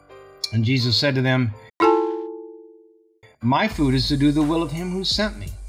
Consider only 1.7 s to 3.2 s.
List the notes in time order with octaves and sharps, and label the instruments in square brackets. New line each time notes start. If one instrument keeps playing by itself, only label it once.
[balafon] E4 F4 A4 G#5 A5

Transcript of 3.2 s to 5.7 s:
My food is to do the will of him who sent me